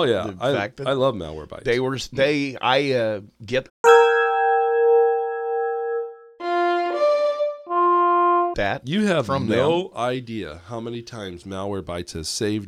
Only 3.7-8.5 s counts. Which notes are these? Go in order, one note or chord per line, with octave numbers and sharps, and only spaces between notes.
A#4 G5 E6 G#6
F4
D5
F4